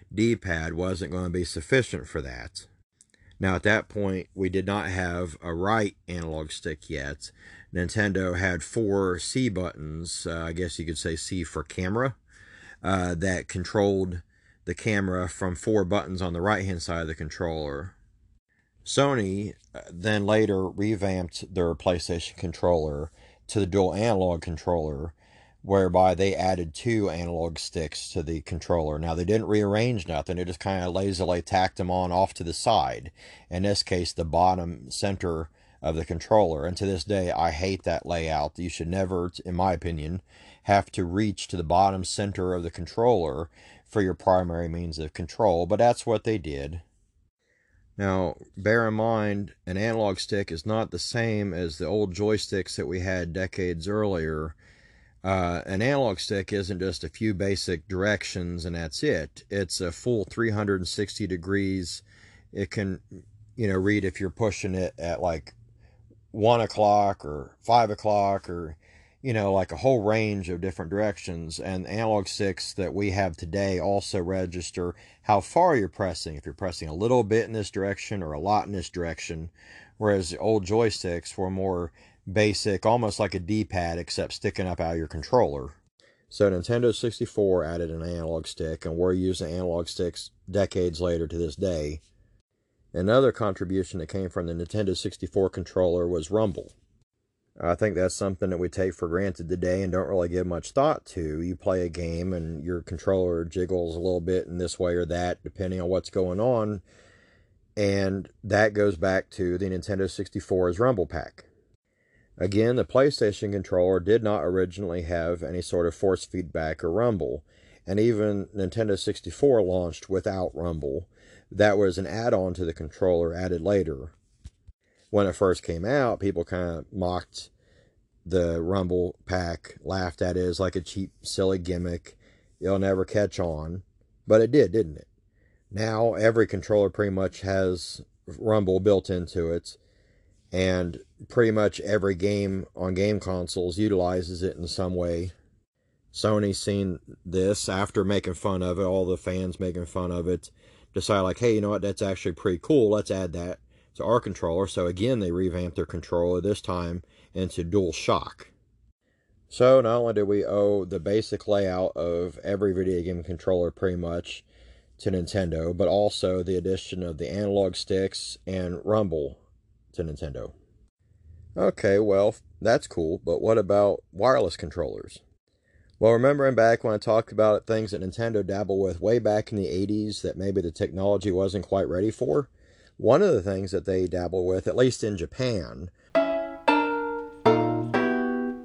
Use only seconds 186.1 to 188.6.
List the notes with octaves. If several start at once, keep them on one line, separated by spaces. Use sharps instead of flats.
C#4 E4 E5
D4 A#4 A5 A#5
A#2 D#4 A4 F5 A#5
B3 E4 F#4 G4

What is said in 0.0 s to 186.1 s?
D pad wasn't going to be sufficient for that. Now, at that point, we did not have a right analog stick yet. Nintendo had four C buttons, uh, I guess you could say C for camera, uh, that controlled the camera from four buttons on the right hand side of the controller. Sony uh, then later revamped their PlayStation controller to the dual analog controller whereby they added two analog sticks to the controller. Now, they didn't rearrange nothing, they just kind of lazily tacked them on off to the side. In this case, the bottom center of the controller. And to this day, I hate that layout. You should never, in my opinion, have to reach to the bottom center of the controller for your primary means of control, but that's what they did. Now, bear in mind, an analog stick is not the same as the old joysticks that we had decades earlier uh, an analog stick isn't just a few basic directions and that's it. It's a full 360 degrees. It can, you know, read if you're pushing it at like one o'clock or five o'clock or, you know, like a whole range of different directions. And analog sticks that we have today also register how far you're pressing. If you're pressing a little bit in this direction or a lot in this direction, whereas the old joysticks were more basic, almost like a D-pad, except sticking up out of your controller. So Nintendo 64 added an analog stick, and we're using analog sticks decades later to this day. Another contribution that came from the Nintendo 64 controller was Rumble. I think that's something that we take for granted today and don't really give much thought to. You play a game and your controller jiggles a little bit in this way or that, depending on what's going on. And that goes back to the Nintendo 64's Rumble Pack. Again, the PlayStation controller did not originally have any sort of force feedback or rumble, and even Nintendo 64 launched without rumble. That was an add on to the controller added later. When it first came out, people kind of mocked the rumble pack, laughed at it as like a cheap, silly gimmick. It'll never catch on. But it did, didn't it? Now, every controller pretty much has rumble built into it and pretty much every game on game consoles utilizes it in some way. Sony's seen this after making fun of it, all the fans making fun of it, decide like, hey, you know what, that's actually pretty cool. Let's add that to our controller. So again, they revamped their controller this time into Dual Shock. So not only do we owe the basic layout of every video game controller pretty much to Nintendo, but also the addition of the analog sticks and rumble to Nintendo. Okay, well, that's cool, but what about wireless controllers? Well, remembering back when I talked about things that Nintendo dabbled with way back in the 80s that maybe the technology wasn't quite ready for, one of the things that they dabbled with, at least in Japan,